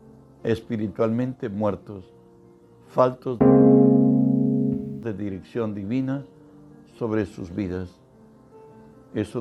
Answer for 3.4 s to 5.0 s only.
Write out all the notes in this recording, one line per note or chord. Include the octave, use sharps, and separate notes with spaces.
C#3 G#3 A#3 C4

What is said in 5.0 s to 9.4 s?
de dirección divina sobre sus vidas. Eso